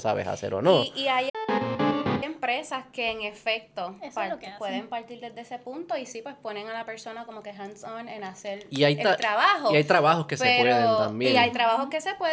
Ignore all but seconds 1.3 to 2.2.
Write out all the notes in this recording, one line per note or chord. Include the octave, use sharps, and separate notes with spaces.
A4
G#3 A3 B3 C4 G#4 A#4
A#2 C4
D3 G#3 A3 C4 D4 G#4
C#4 D4
A2 C#3 F3 G#3 B3 G4